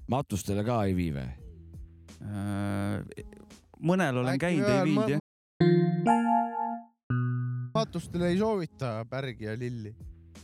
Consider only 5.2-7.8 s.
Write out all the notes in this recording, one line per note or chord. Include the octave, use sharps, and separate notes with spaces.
D#3 F3 F4
A#3 F5 G#5 A5
B2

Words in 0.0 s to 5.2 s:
matustele ka ei vii või? mõnel olen käinud, ei viinud jah.